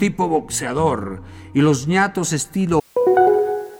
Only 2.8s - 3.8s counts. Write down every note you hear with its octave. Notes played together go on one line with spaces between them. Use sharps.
B4
F#4
F#5
G#4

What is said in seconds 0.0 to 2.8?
tipo boxeador y los ñatos estilo